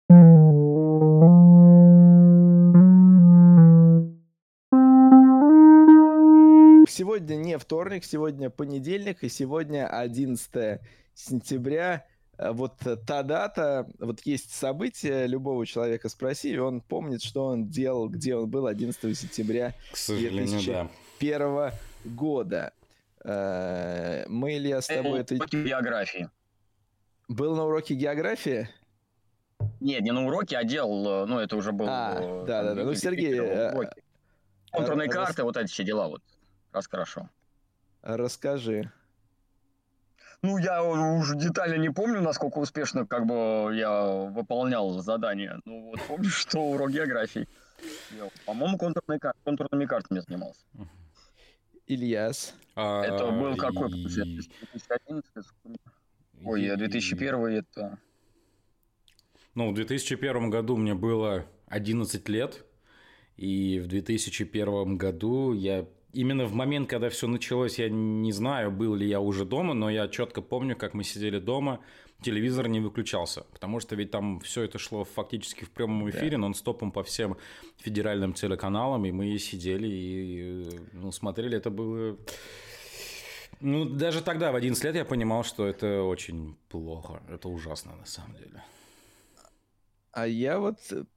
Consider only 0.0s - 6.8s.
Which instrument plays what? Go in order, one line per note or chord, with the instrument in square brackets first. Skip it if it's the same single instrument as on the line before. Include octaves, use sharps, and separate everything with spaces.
[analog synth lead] F3
E3
D#3
D3
D#3
D#3
E3
F3
F3
F#3
F3
E3
C4
C4
D4
D#4
D#4